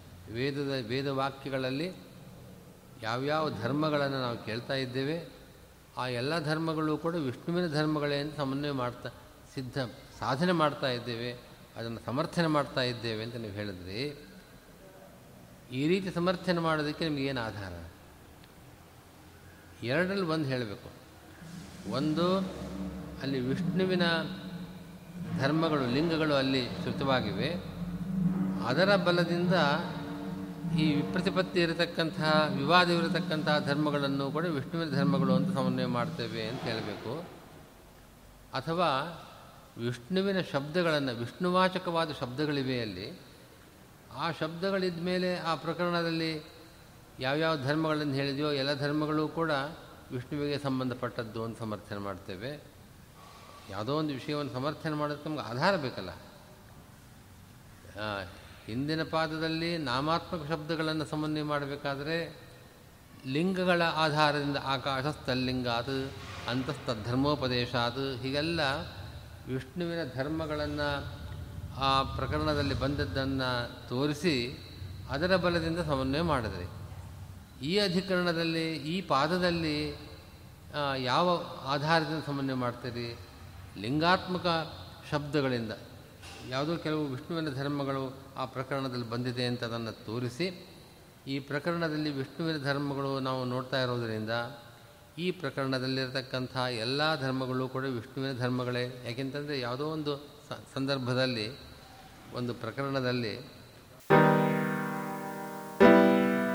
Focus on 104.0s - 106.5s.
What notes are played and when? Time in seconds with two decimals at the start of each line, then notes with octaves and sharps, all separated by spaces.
104.10 D#3 G3 B3 D#4
105.80 G3 B3 E4